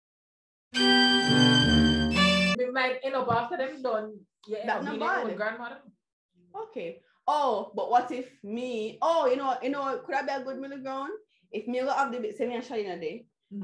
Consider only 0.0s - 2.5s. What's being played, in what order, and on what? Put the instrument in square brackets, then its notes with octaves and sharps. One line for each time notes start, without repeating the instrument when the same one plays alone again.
[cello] B3 G4 [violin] G6
[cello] B2 D3
D#2
[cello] F#3 [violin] D5 E7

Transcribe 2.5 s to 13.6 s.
she we might end up after them done. You end That's up not being your bad. own grandmother. Okay. Oh, but what if me? Oh, you know, you know, could I be a good middle ground? If me go have the baby, say me and Shalina day, Mm-hmm.